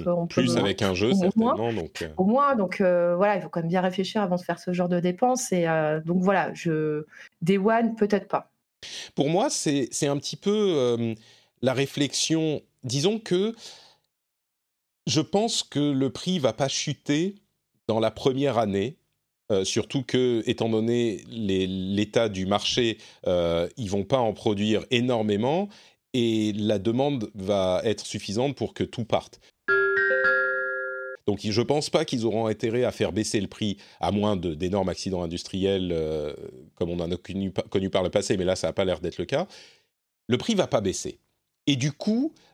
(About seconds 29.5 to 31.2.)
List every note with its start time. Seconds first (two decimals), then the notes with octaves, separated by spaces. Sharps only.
29.68 G4 F6 G#6
29.97 G6 A#6
30.10 C5
30.24 F6 G#6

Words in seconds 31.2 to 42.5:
Donc je ne pense pas qu'ils auront intérêt à faire baisser le prix, à moins d'énormes accidents industriels euh, comme on en a connu, par le passé, mais là ça n'a pas l'air d'être le cas. Le prix va pas baisser. Et du coup,